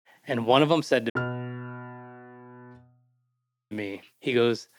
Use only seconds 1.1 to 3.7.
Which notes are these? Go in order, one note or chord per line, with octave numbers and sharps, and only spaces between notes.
B2 F6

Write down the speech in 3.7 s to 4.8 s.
me, he goes,